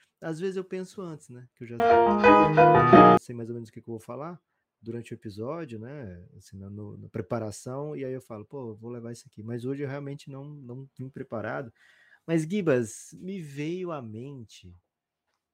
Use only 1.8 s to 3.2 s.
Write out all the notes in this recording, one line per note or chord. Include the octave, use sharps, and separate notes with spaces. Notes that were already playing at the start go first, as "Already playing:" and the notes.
Already playing: A#3
F4 A#4
G#3
D#4 G#4 B4
D#3
A#3 F4 B4
B2
F#3 A#3 D#4 G#4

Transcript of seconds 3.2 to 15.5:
sei mais ou menos o que, que eu vou falar durante o episódio, né? Assim, na, no, na, preparação, e aí eu falo, pô, vou levar isso aqui. Mas hoje eu realmente não, não vim preparado. Mas, Gibas, me veio à mente